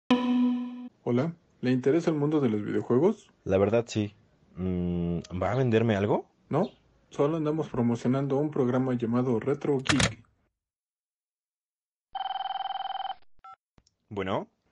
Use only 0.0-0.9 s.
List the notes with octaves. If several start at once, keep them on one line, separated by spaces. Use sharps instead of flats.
B3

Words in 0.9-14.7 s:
Hola, ¿le interesa el mundo de los videojuegos? La verdad sí. Mm, ¿Va a venderme algo? ¿No? Solo andamos promocionando un programa llamado Retro Geek. Bueno,